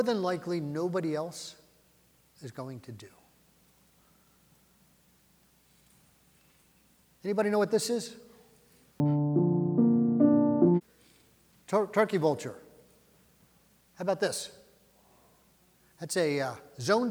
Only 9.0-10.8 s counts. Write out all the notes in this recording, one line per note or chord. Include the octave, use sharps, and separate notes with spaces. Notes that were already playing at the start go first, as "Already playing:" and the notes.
Already playing: D3
F3
A#3
D4
F3